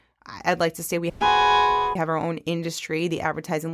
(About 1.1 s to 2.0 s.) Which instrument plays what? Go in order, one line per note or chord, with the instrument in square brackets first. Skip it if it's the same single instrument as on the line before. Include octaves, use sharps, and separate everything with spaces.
[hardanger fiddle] F#4 G#5 [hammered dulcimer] G#4 B4 C5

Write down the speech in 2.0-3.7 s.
have our own industry, the advertising